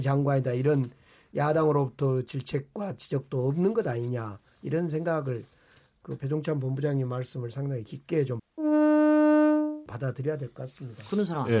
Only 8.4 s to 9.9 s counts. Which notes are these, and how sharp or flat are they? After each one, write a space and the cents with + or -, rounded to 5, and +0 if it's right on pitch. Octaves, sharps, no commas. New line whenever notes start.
D#4 -45